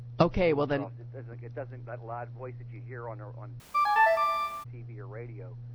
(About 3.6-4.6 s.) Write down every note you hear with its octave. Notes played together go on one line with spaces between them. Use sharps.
D6
G#5
A5
E5
D6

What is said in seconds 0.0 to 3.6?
Okay, well then, it doesn't it doesn't that loud voice that you hear on on